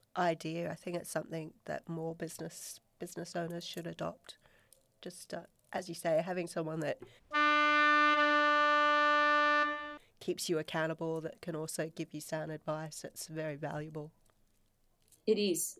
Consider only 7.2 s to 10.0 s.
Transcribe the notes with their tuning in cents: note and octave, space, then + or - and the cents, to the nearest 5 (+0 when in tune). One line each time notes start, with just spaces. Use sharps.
D4 +25
D4 +15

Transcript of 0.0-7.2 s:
idea. I think it's something that more business business owners should adopt. Just uh, as you say having someone that